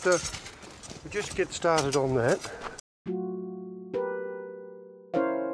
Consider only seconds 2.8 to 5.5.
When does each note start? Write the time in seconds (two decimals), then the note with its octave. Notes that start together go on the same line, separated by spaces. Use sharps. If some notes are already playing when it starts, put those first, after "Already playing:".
3.06 F#3 A3 F4 F#4
3.94 G4 A#4 B4
5.14 C#4 E4 A#4 C5 C#5 F5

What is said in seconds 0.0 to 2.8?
uh, just get started on that.